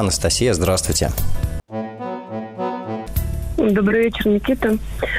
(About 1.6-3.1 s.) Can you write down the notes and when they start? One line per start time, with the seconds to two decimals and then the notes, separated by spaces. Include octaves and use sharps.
1.71 A2
1.99 F#3 B3
2.29 A2
2.57 F#3 B3
2.85 A2